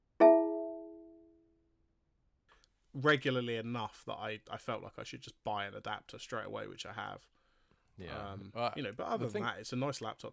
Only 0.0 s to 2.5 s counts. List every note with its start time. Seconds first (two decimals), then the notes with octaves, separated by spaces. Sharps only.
0.20 E4 G#4 E5 A5